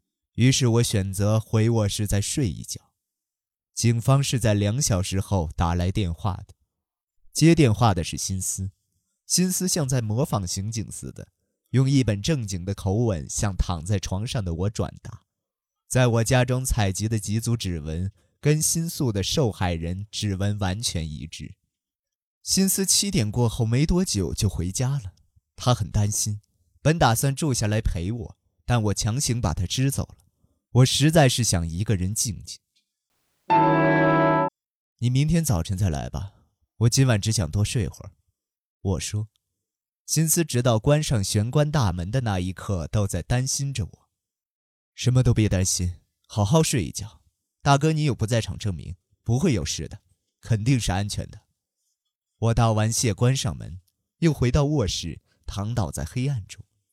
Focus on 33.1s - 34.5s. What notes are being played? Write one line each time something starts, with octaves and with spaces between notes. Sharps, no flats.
D#3 F#3 C#4 E4 A5